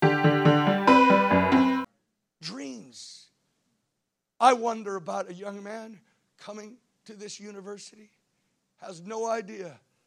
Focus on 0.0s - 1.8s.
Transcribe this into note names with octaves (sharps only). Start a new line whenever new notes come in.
D3 G4
D3
D3
G3
C4 B4
G3
F#2
C4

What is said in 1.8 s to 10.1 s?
Dreams. I wonder about a young man coming to this university has no idea,